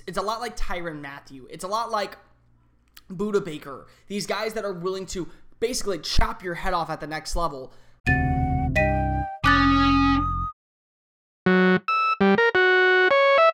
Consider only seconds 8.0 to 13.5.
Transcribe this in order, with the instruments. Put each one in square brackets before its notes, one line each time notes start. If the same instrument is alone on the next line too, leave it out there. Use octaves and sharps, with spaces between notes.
[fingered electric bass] E1 D2 C3 [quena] F#5 [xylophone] A6 D#7
[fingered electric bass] C2 G2 [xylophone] D#5 B6 D#7 [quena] G5
[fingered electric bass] F1 [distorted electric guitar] C#4 G#5 [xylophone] D6 F#6 A6 [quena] D#6
[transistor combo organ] F#3
E6
G3
A#4
F#4
C#5
E5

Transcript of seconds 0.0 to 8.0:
It's a lot like Tyrann Mathieu. It's a lot like Budda Baker. These guys that are willing to basically chop your head off at the next level.